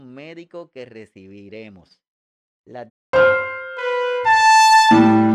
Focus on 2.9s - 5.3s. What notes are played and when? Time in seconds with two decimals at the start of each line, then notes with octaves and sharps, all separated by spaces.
3.13 C5 F6
3.77 B4
4.26 A5
4.91 A2 G3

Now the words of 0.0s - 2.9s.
médico que recibiremos. Las